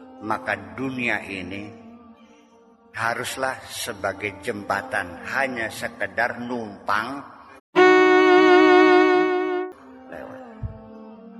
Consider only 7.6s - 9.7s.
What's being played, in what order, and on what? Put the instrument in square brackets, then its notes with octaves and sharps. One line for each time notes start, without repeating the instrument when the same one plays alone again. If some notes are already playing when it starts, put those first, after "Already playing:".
[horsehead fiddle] D#4 F#4